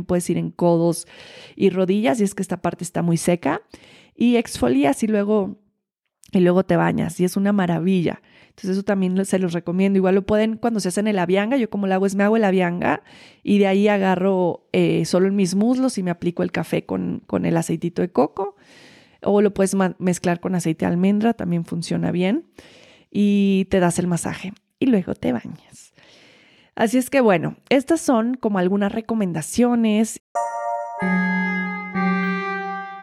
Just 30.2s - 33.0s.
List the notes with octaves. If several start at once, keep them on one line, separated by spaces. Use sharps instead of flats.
D5 F5 A#5
F#3 G#4 A5
F#3 G4 C7
G6